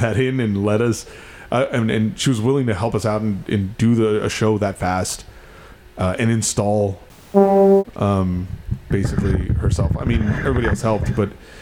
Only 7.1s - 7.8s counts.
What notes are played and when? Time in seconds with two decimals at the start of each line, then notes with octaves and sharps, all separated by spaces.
7.35 G3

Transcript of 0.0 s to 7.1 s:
that in and let us, uh, and, and she was willing to help us out and, and do the a show that fast, uh, and install